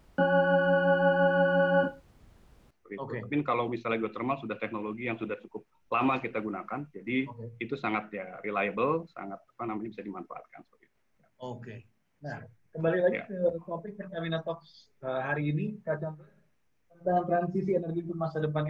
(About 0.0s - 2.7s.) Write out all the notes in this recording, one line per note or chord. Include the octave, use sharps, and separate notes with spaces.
F3 C#4 C#5 G#5 F#6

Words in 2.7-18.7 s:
seperti itu. Oke. Tapi kalau misalnya geothermal sudah teknologi yang sudah cukup lama kita gunakan, jadi Oke. itu sangat ya reliable, sangat apa namanya bisa dimanfaatkan seperti itu. Oke. Nah, kembali lagi Ya. ke topik Pertamina Talks uh, hari ini, Kak Chandra. Tentang transisi energi untuk masa depan